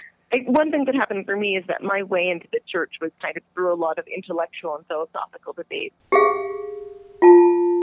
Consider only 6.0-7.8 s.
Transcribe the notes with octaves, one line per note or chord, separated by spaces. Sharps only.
G4 G#4 F5
F4 A5